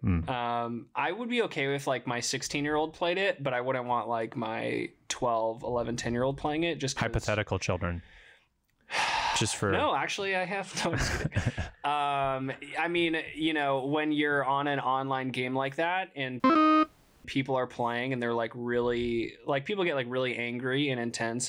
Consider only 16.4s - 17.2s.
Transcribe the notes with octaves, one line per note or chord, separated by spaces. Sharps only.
C4
E4
D#4